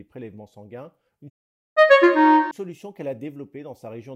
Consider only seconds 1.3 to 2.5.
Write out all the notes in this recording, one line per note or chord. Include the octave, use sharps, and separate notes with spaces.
D#5
C#5
F4
D#4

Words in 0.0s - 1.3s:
prélèvements sanguins, une